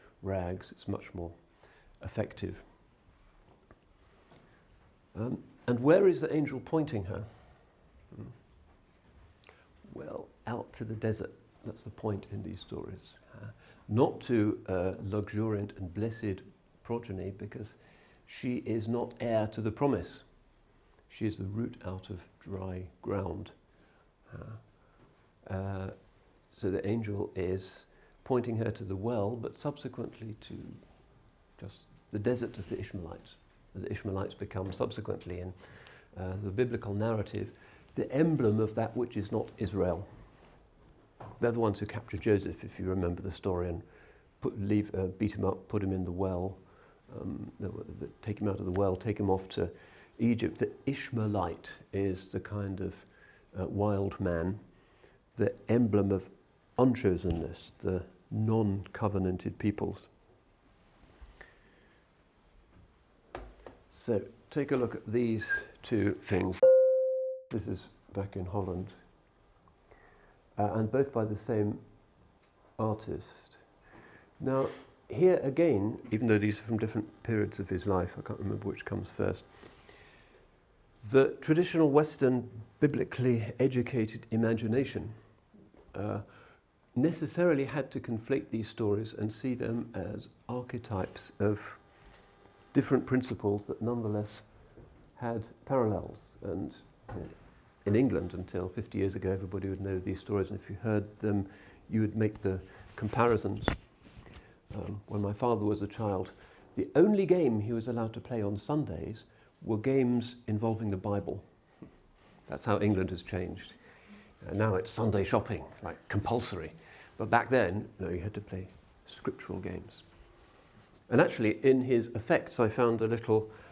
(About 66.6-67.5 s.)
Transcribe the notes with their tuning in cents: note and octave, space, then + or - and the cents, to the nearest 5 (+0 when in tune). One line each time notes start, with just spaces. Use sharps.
C5 -5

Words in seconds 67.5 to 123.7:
This is back in Holland, uh, and both by the same artist. Now, here again, even though these are from different periods of his life, I can't remember which comes first, the traditional Western, biblically educated imagination uh, necessarily had to conflate these stories and see them as archetypes of different principles that nonetheless had parallels. And in England, until 50 years ago, everybody would know these stories, and if you heard them, you would make the comparisons. Um, when my father was a child, the only game he was allowed to play on Sundays were games involving the Bible. That's how England has changed. Uh, now it's Sunday shopping, like compulsory. But back then, no, you had to play scriptural games. And actually, in his effects, I found a little